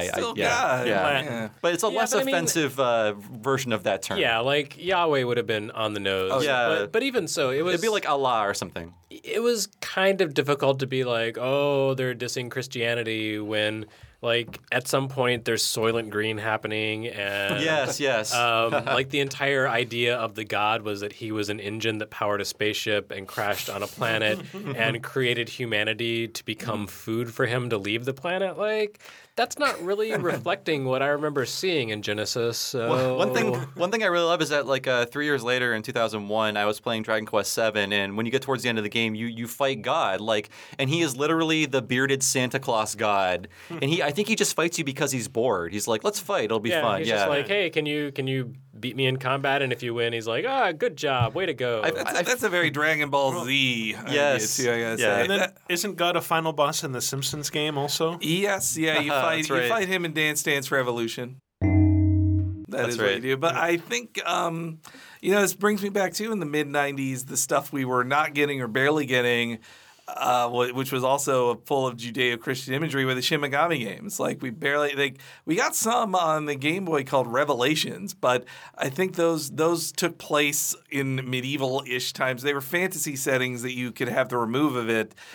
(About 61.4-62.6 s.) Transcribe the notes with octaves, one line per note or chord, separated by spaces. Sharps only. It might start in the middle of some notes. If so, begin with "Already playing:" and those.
F#2 D#4